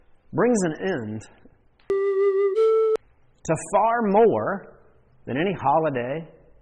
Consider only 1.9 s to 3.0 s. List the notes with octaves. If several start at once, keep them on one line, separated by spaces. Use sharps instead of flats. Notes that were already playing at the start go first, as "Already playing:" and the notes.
Already playing: G4
A4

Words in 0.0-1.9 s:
brings an end